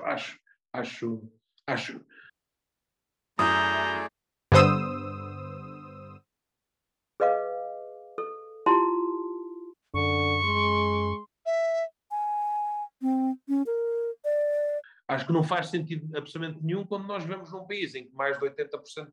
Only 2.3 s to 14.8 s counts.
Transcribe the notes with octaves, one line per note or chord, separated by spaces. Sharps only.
F#2 A3 E4 G#4 D5 A#5 D#6 G6
G2 D3 B3 C5 D#6 E6
G#4 B4 D#5 F5 D6
A4
E4 F4 G4 A5 C6
F#2 D3 C#6
G#3 C6
E5
G#5
C4
C#4
A#4
D5